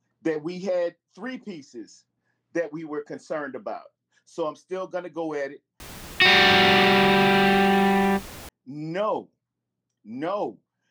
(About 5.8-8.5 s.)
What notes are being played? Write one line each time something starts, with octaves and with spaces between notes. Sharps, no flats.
G3 F#4